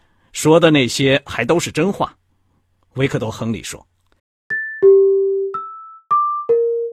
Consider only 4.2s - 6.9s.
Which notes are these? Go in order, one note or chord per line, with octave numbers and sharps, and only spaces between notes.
A6
G4
E6
D6
A#4